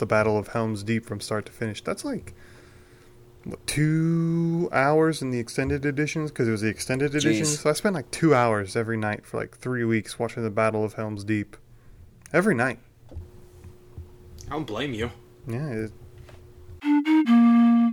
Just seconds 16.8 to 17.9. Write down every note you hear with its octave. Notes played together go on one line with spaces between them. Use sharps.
D4
D#4
A#3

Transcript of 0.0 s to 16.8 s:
Battle of Helm's Deep from start to finish. That's like what, two hours in the extended editions because it was the extended edition. Jeez. So I spent like two hours every night for like three weeks watching the Battle of Helm's Deep. Every night. I don't blame you. Yeah, it,